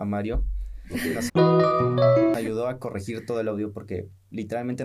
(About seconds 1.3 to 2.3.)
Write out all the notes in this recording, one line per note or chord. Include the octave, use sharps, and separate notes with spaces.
E3 F#4 B4 D#5
D#5 D6
B2
C#5 E5
E4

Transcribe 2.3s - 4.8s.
ayudó a corregir todo el audio porque literalmente